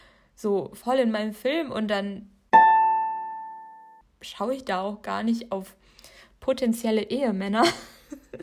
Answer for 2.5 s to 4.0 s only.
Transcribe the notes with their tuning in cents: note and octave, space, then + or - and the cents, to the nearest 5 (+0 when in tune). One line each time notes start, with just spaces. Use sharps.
A5 +10